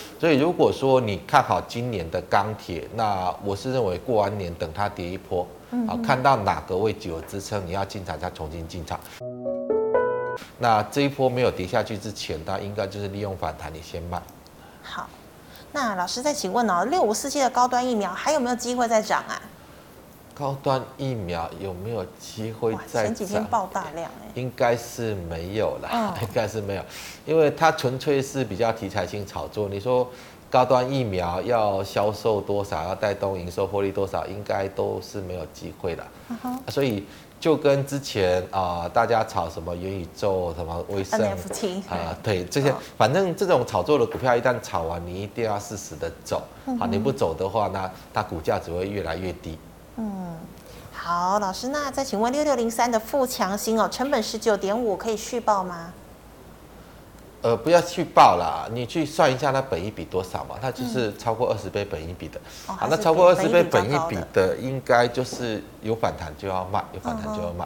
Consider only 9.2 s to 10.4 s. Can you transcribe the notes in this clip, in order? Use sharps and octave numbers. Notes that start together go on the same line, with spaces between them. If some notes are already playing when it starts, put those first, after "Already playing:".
Already playing: B2 D#5
C#5
A4
B4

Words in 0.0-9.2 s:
所以如果说你看好今年的钢铁，那我是认为过完年等它跌一波，好，看到哪个位置有支撑，你要进场再重新进场。